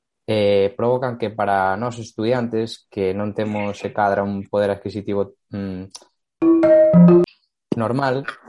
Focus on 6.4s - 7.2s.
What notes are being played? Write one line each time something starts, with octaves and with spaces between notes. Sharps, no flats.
E4
D#5
F3
F4